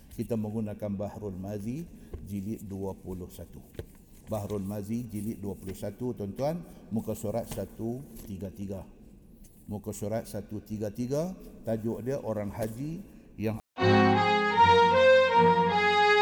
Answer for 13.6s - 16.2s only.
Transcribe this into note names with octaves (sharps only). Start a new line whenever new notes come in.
G#2 F3 C4 F#4
G#4
F#2 F3 A#3 A#4
C5
F#2 F3 A#3 A#4
G#4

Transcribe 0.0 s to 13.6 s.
Kita menggunakan Bahrul Mazi jilid 21. Bahrul Mazi jilid 21 tuan-tuan, muka surat 133. Muka surat 133, tajuk dia orang haji yang